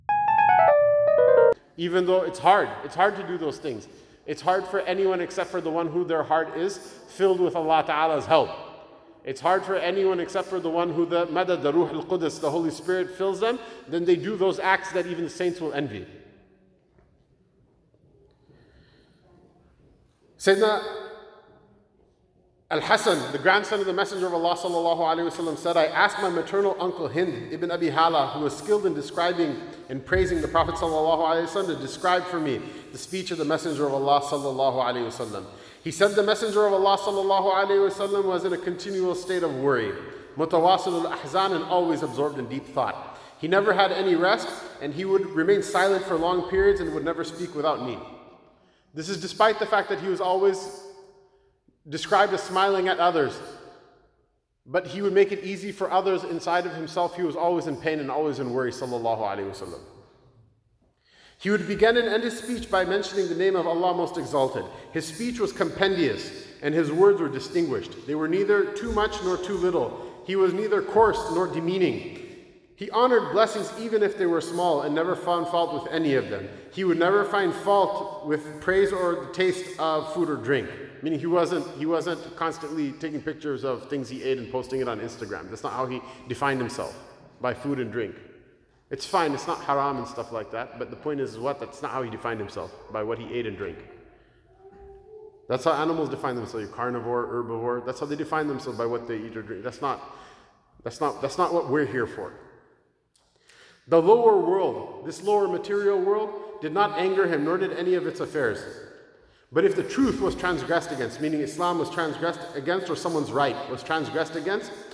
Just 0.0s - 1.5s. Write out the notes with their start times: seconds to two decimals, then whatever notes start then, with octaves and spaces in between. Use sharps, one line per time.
0.09 G#5
0.28 A5
0.38 G#5
0.49 F#5
0.59 E5
0.68 D5
1.07 D#5
1.18 B4
1.28 C5
1.37 A#4